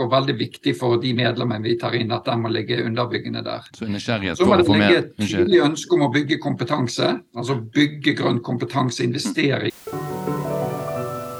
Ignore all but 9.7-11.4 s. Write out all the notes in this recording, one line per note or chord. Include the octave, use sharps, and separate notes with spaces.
A4
D3 F#4
F#3 B3
D3 A4
B4
F#3 B3 E5
D5
B2 F#5
D5
B3 E5
D6
B2 E6
B3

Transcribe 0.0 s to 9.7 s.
og veldig viktig for de medlemmene vi tar inn, at den må ligge underbyggende der. Så, nysgjerrighet så må det ligge et tydelig ønske om å bygge kompetanse. Altså bygge grønn kompetanse, investere